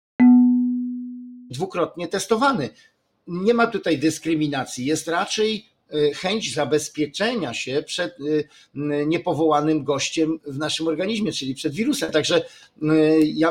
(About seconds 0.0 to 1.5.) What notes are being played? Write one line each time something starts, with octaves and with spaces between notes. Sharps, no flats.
B3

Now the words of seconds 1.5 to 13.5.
dwukrotnie testowany. Nie ma tutaj dyskryminacji, jest raczej Y, chęć zabezpieczenia się przed y, niepowołanym gościem w naszym organizmie, czyli przed wirusem. Także y, ja